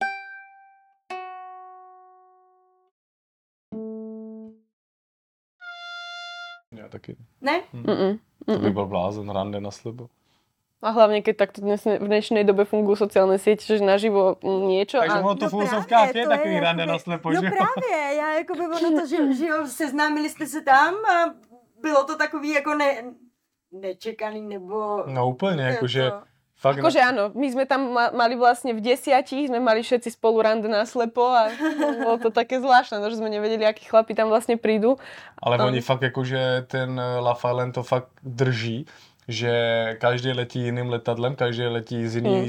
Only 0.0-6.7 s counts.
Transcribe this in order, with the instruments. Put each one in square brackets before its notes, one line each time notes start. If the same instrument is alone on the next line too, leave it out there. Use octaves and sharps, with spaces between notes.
[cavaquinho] G5
F#4
[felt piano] A3
[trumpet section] F5